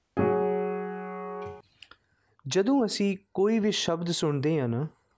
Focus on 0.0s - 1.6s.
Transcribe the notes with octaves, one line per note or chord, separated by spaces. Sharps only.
F#3 G#4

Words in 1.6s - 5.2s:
ਜਦੋਂ ਅਸੀਂ ਕੋਈ ਵੀ ਸ਼ਬਦ ਸੁਣਦੇ ਆ ਨਾ